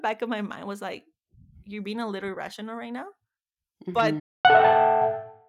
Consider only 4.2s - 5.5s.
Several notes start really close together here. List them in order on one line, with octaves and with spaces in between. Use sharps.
F#5 A4 E5 G5 A5